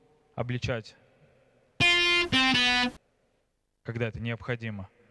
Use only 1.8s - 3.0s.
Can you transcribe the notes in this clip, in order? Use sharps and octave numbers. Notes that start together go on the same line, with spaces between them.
F4
C4
B3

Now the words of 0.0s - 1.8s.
обличать,